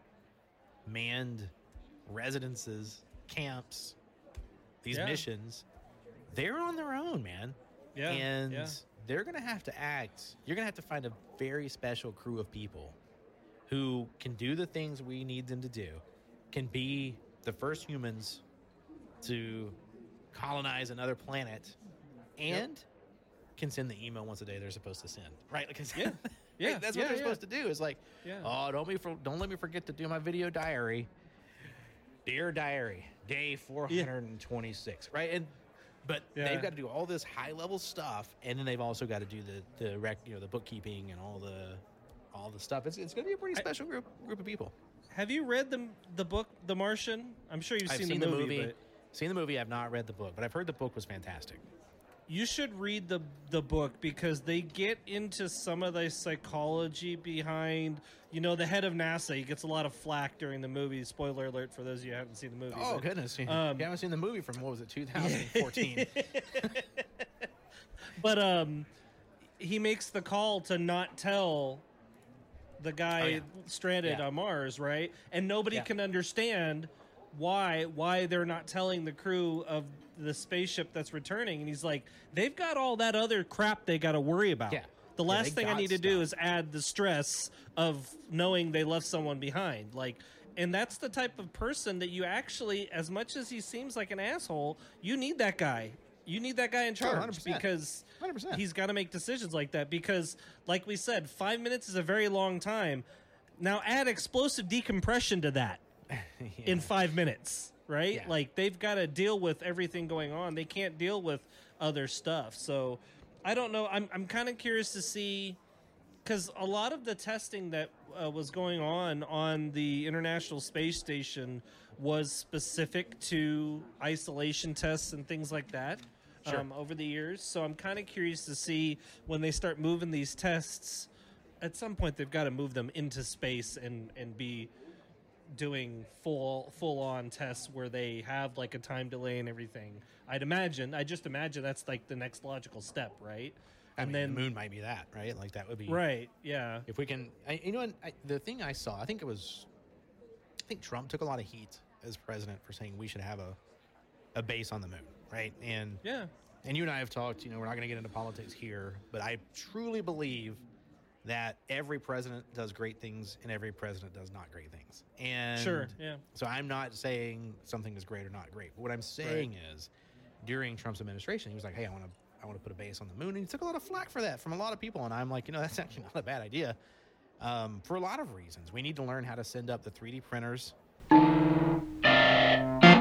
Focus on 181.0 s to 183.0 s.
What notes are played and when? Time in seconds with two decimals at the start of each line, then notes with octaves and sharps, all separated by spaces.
181.11 D3 E3 D#4
182.05 C3 D5 D#5 F5
182.83 F3 A#3 C#4 F4 B4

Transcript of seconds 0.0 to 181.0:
manned residences, camps, these Yeah. missions, they're on their own, man. Yeah, and yeah. They're gonna have to act. You're gonna have to find a very special crew of people who can do the things we need them to do, can be the first humans to colonize another planet, and can send the email once a day they're supposed to send. Right? Because Yeah. Yeah, that's yeah, what they're yeah. supposed to do. Is like, Yeah. oh, don't me for, don't let me forget to do my video diary. Dear diary, day 426, right? And but Yeah. they've got to do all this high level stuff, and then they've also got to do the the rec, you know, the bookkeeping and all the all the stuff. It's, it's going to be a pretty special group group of people. Have you read the the book The Martian? I'm sure you've seen, seen, the, the movie, movie. but Seen the movie. I've not read the book, but I've heard the book was fantastic. You should read the the book because they get into some of the psychology behind. You know, the head of NASA. He gets a lot of flack during the movie. Spoiler alert for those of you who haven't seen the movie. Oh but- goodness! you um, haven't seen the movie from what was it, 2014? But um, he makes the call to not tell the guy Oh, yeah. stranded Yeah. on Mars, right? And nobody Yeah. can understand why why they're not telling the crew of the spaceship that's returning. And he's like, they've got all that other crap they got to worry about. Yeah. The last they thing I got need to do is add the stress of knowing they left someone behind. Like, and that's the type of person that you actually, as much as he seems like an asshole, you need that guy. You need that guy in charge 100%. because 100%. he's got to make decisions like that. Because, like we said, five minutes is a very long time. Now add explosive decompression to that in five minutes, right? Yeah. Like they've got to deal with everything going on. They can't deal with other stuff. So I don't know. I'm I'm kind of curious to see because a lot of the testing that uh, was going on on the International Space Station was specific to isolation tests and things like that Sure. um, over the years. So I'm kind of curious to see when they start moving these tests. At some point, they've got to move them into space and and be doing full full on tests where they have like a time delay and everything. I'd imagine. I just imagine that's like the next logical step, right? I and mean, then the moon might be that, right? Like that would be right, yeah. If we can, I, you know, I, the thing I saw, I think it was, I think Trump took a lot of heat as president for saying we should have a, a base on the moon, right? And Yeah. and you and I have talked. You know, we're not going to get into politics here, but I truly believe that every president does great things and every president does not great things. And Sure, yeah. So I'm not saying something is great or not great. But what I'm saying is, during Trump's administration, he was like, "Hey, I want to, I want to put a base on the moon," and he took a lot of flack for that from a lot of people. And I'm like, you know, that's actually not a bad idea um, for a lot of reasons. We need to learn how to send up the 3D printers,